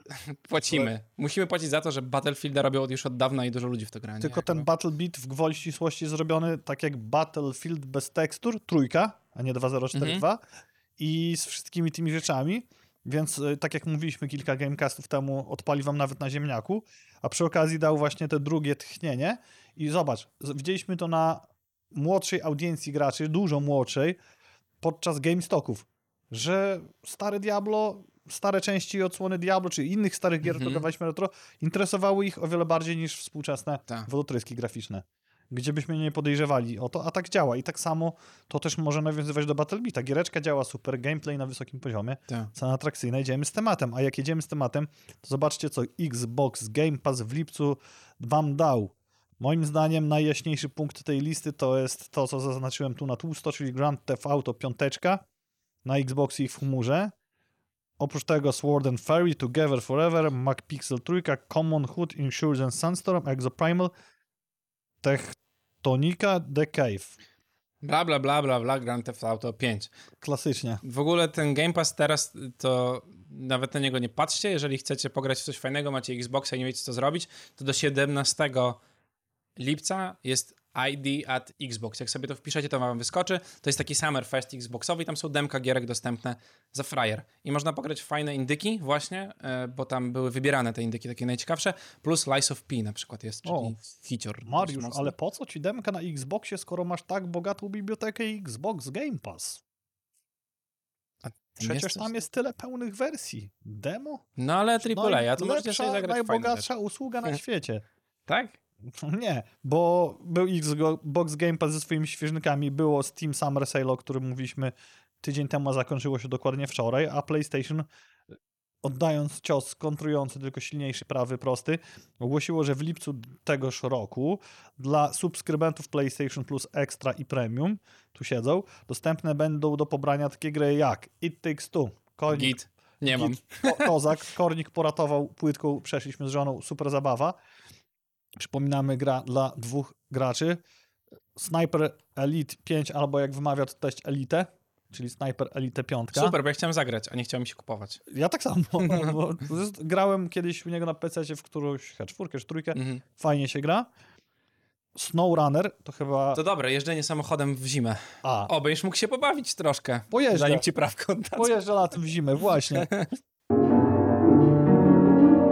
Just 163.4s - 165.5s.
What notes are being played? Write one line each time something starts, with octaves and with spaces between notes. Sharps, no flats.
A#2 C#3
G2 B2
A#2
A#2
E3
B2 D3
F#3 A#3
A#3 C#4
A#3 C#4
D4
A#3 C#4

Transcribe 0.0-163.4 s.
Płacimy. Musimy płacić za to, że Battlefielda robią już od dawna i dużo ludzi w to gra. Tylko ten Battle Beat w gwoli ścisłości zrobiony tak jak Battlefield bez tekstur, trójka, a nie 2042 i z wszystkimi tymi rzeczami. Więc y, tak jak mówiliśmy kilka gamecastów temu, odpali wam nawet na ziemniaku, a przy okazji dał właśnie te drugie tchnienie i zobacz, widzieliśmy to na młodszej audiencji graczy, dużo młodszej, podczas GameStocków, że stare Diablo, stare części odsłony Diablo, czy innych starych gier, które dawaliśmy retro, interesowały ich o wiele bardziej niż współczesne Tak. wodotryski graficzne. Gdzie byśmy nie podejrzewali o to, a tak działa. I tak samo to też może nawiązywać do Battlebita. Giereczka działa super, gameplay na wysokim poziomie, Tak. cena atrakcyjna, idziemy z tematem. A jak jedziemy z tematem, to zobaczcie, co Xbox Game Pass w lipcu wam dał. Moim zdaniem najjaśniejszy punkt tej listy to jest to, co zaznaczyłem tu na tłusto, czyli Grand Theft Auto 5 na Xboxie i w chmurze. Oprócz tego Sword and Fairy, Together Forever, MacPixel 3, Common Hood, Insurgent Sunstorm, Exoprimal, Techtonica, The Cave. Bla, bla, bla, bla, bla, Grand Theft Auto 5. Klasycznie. W ogóle ten Game Pass teraz to nawet na niego nie patrzcie. Jeżeli chcecie pograć w coś fajnego, macie Xboxa i nie wiecie co zrobić, to do 17 lipca jest ID at Xbox. Jak sobie to wpiszecie, to wam wyskoczy. To jest taki Summer Fest Xboxowy i tam są demka gierek dostępne za frajer. I można pograć fajne indyki właśnie, e, bo tam były wybierane te indyki takie najciekawsze, plus Lies of P na przykład jest, czyli O. feature. Mariusz, ale po co ci demka na Xboxie, skoro masz tak bogatą bibliotekę Xbox Game Pass? Przecież jest tam jest tyle pełnych wersji. Demo? No ale AAA, a to możecie sobie zagrać najbogatsza usługa na świecie. Tak? Nie, bo był Xbox Game Pass ze swoimi świeżnikami, było Steam Summer Sale, o którym mówiliśmy tydzień temu, a zakończyło się dokładnie wczoraj, a PlayStation oddając cios kontrujący, tylko silniejszy, prawy, prosty, ogłosiło, że w lipcu tegoż roku dla subskrybentów PlayStation Plus Extra i Premium, tu siedzą, dostępne będą do pobrania takie gry jak It Takes Two, Kornik, Git. Nie mam. Git, ko Kozak, Kornik poratował płytką, przeszliśmy z żoną, super zabawa. Przypominamy, gra dla dwóch graczy. Sniper Elite 5, albo jak wymawia to teść Elite, czyli Sniper Elite 5. Super, bo ja chciałem zagrać, a nie chciałem się kupować. Ja tak samo, bo grałem kiedyś u niego na PC w którąś czwórkę czy trójkę, Mhm. fajnie się gra. SnowRunner to chyba... To dobre, jeżdżenie samochodem w zimę. A, O, będziesz mógł się pobawić troszkę. Pojeżdżę. Zanim ci prawko oddadzą. Pojeżdżę latem w zimę, właśnie.